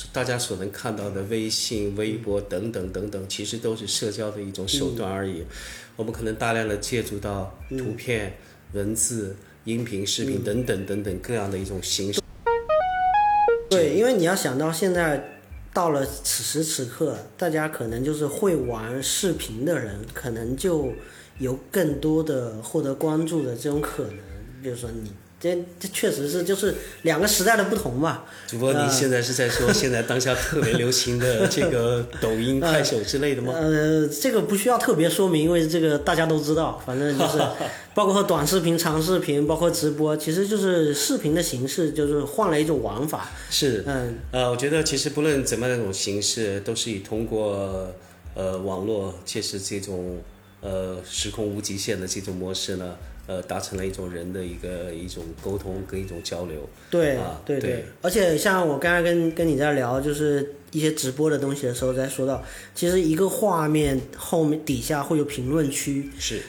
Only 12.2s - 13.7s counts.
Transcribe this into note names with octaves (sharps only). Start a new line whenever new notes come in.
A#4
D#5
F#5
G#5
A#4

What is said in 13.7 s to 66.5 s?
对，因为你要想到现在到了此时此刻，大家可能就是会玩视频的人，可能就有更多的获得关注的这种可能。比如说你。这这确实是就是两个时代的不同嘛。主播，您现在是在说现在当下特别流行的这个抖音、 快手之类的吗？呃，这个不需要特别说明，因为这个大家都知道。反正就是包括短视频、长视频，包括直播，其实就是视频的形式，就是换了一种玩法。是，嗯，呃，我觉得其实不论怎么样一种形式，都是以通过呃网络，确实这种呃时空无极限的这种模式呢，呃，达成了一种人的一个一种沟通跟一种交流。对啊对对。而且像我刚才跟跟你在聊，就是一些直播的东西的时候，在说到，其实一个画面后面底下会有评论区，是。